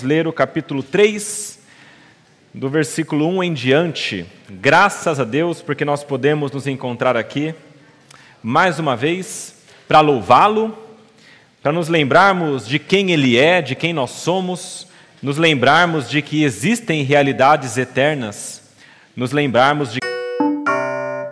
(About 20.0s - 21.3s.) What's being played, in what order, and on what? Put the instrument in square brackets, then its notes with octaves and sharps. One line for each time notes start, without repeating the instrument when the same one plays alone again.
[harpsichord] F#4 [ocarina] B4
[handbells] D4
[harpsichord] C3 [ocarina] D5 [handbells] C#6 F6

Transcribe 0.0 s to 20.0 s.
ler o capítulo 3, do versículo 1 em diante. Graças a Deus, porque nós podemos nos encontrar aqui mais uma vez para louvá-lo, para nos lembrarmos de quem Ele é, de quem nós somos, nos lembrarmos de que existem realidades eternas, nos lembrarmos de